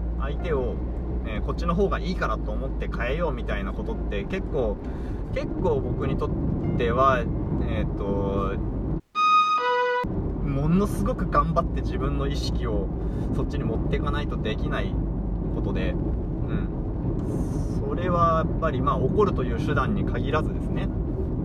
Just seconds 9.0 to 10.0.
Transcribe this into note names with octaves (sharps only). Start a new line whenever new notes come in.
D#6
B4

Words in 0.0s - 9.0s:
相手を、えー、こっちの方がいいからと思って変えようみたいなことって結構結構僕にとってはえっ、ー、と